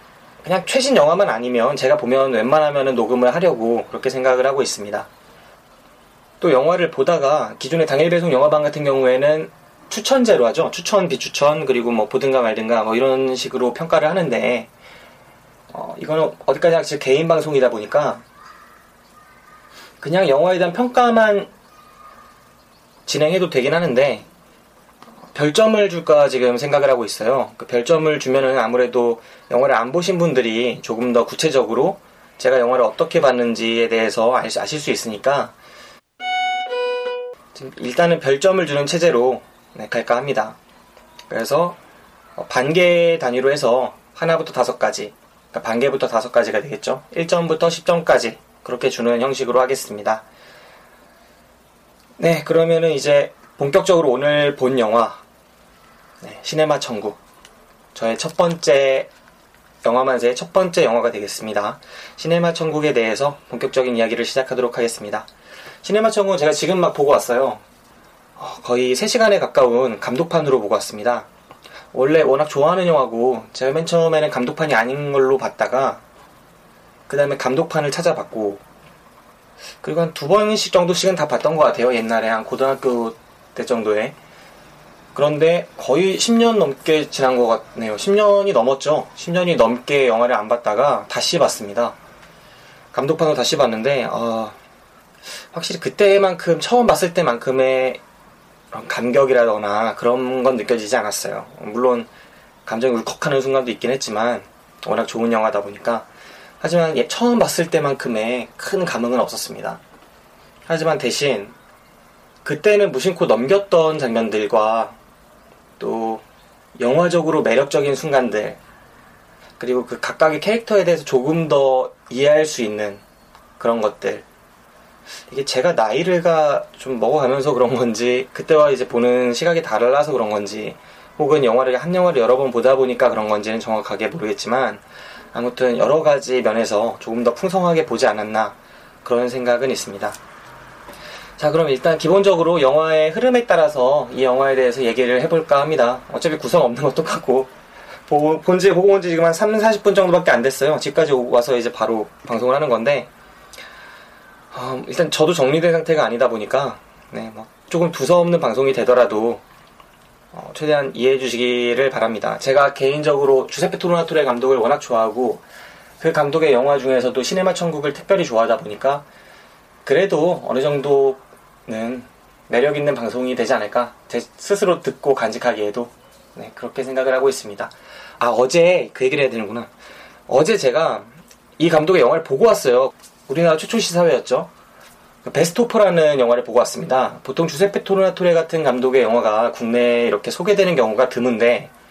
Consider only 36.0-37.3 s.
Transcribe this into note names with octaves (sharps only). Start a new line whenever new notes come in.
F#5
B4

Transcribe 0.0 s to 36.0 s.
그냥 최신 영화만 아니면 제가 보면 웬만하면 녹음을 하려고 그렇게 생각을 하고 있습니다. 또 영화를 보다가 기존의 당일 배송 영화방 같은 경우에는 추천제로 하죠. 추천, 비추천, 그리고 뭐 보든가 말든가 뭐 이런 식으로 평가를 하는데 어, 이거는 어디까지나 제 개인 방송이다 보니까 그냥 영화에 대한 평가만 진행해도 되긴 하는데 별점을 줄까 지금 생각을 하고 있어요. 그 별점을 주면은 아무래도 영화를 안 보신 분들이 조금 더 구체적으로 제가 영화를 어떻게 봤는지에 대해서 아실 수 있으니까